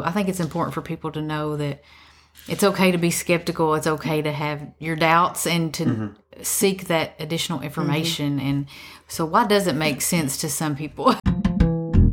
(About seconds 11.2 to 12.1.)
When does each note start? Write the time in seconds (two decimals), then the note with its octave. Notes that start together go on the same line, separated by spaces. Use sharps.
11.26 E3 F3
11.45 F3
11.60 E3
11.93 E1 F#2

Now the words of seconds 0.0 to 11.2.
I think it's important for people to know that it's okay to be skeptical. It's okay to have your doubts and to mm-hmm. seek that additional mm-hmm. information. And so, why does it make sense to some people?